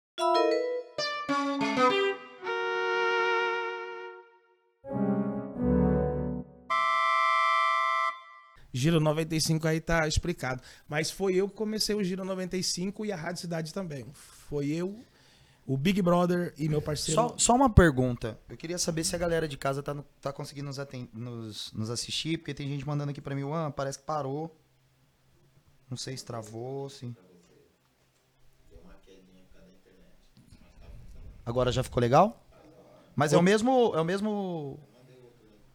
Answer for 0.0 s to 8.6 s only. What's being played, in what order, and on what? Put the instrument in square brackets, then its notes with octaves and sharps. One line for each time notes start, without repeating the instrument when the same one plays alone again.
[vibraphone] F4 E5 F5 B5 E6
E4 A4 A#4 D#5
B4
[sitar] D5
C#4
G#3
B3
G4
[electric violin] F#4 A#4
[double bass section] C3 G3 G#3 C#4
C#2 D3 F#3 B3
[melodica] E5 C6 D6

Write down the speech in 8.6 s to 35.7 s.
Giro 95 aí tá explicado. Mas foi eu que comecei o Giro 95 e a Rádio Cidade também. Foi eu, o Big Brother e meu parceiro. Só, só uma pergunta. Eu queria saber se a galera de casa tá, tá conseguindo nos, nos, nos assistir, porque tem gente mandando aqui pra mim, Juan, parece que parou. Não sei se travou, sim. Agora já ficou legal? Mas é o mesmo. É o mesmo.